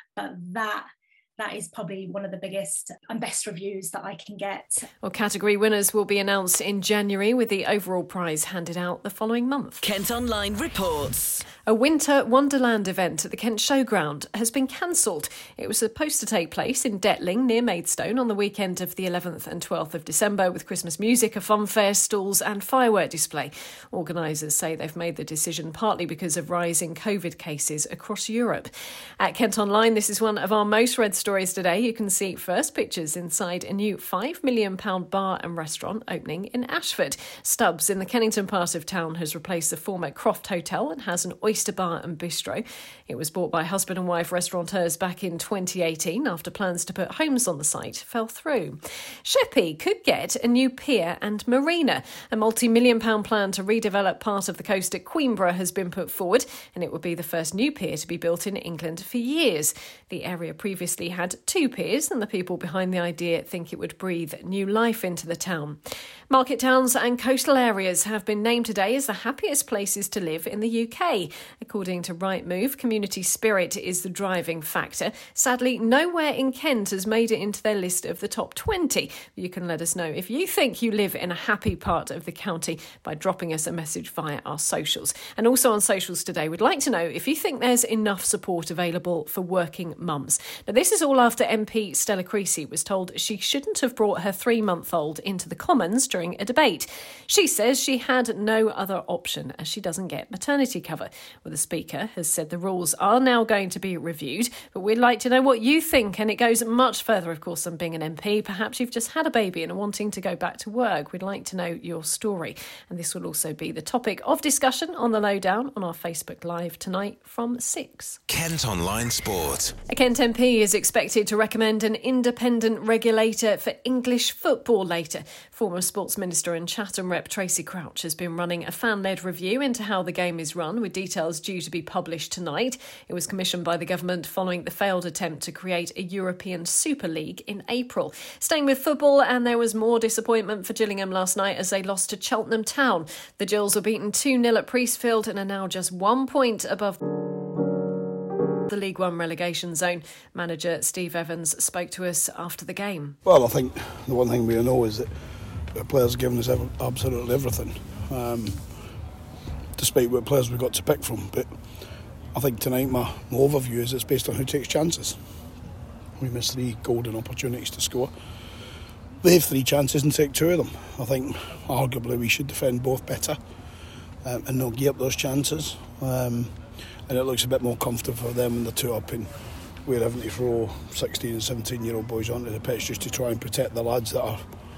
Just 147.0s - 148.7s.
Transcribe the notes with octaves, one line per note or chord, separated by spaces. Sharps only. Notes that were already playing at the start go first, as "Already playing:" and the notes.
Already playing: D3 F#3 A#3 C#4 G#4
D3 F#3 A#3 C#4
G4
D3 F#3 A#3 C#4 G#4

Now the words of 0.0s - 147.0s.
but that that is probably one of the biggest and best reviews that I can get. Well, category winners will be announced in January with the overall prize handed out the following month. Kent Online reports. A winter Wonderland event at the Kent Showground has been cancelled. It was supposed to take place in Detling near Maidstone on the weekend of the 11th and 12th of December with Christmas music, a fun fair, stalls, and firework display. Organisers say they've made the decision partly because of rising COVID cases across Europe. At Kent Online, this is one of our most read stories today. You can see first pictures inside a new £5 million bar and restaurant opening in Ashford. Stubbs in the Kennington part of town has replaced the former Croft Hotel and has an oyster Oyster Bar and Bistro. It was bought by husband and wife restaurateurs back in 2018 after plans to put homes on the site fell through. Sheppey could get a new pier and marina. A multi million pound plan to redevelop part of the coast at Queenborough has been put forward, and it would be the first new pier to be built in England for years. The area previously had two piers, and the people behind the idea think it would breathe new life into the town. Market towns and coastal areas have been named today as the happiest places to live in the UK. According to Rightmove, community spirit is the driving factor. Sadly, nowhere in Kent has made it into their list of the top 20. You can let us know if you think you live in a happy part of the county by dropping us a message via our socials. And also on socials today, we'd like to know if you think there's enough support available for working mums. Now, this is all after MP Stella Creasy was told she shouldn't have brought her three month old into the Commons during a debate. She says she had no other option as she doesn't get maternity cover. Well, the Speaker has said the rules are now going to be reviewed, but we'd like to know what you think. And it goes much further, of course, than being an MP. Perhaps you've just had a baby and are wanting to go back to work. We'd like to know your story. And this will also be the topic of discussion on the lowdown on our Facebook Live tonight from 6. Kent Online Sport. A Kent MP is expected to recommend an independent regulator for English football later. Former Sports Minister and Chatham Rep Tracey Crouch has been running a fan led review into how the game is run, with details due to be published tonight. It was commissioned by the government following the failed attempt to create a European Super League in April. Staying with football, and there was more disappointment for Gillingham last night as they lost to Cheltenham Town. The Gills were beaten 2 0 at Priestfield and are now just one point above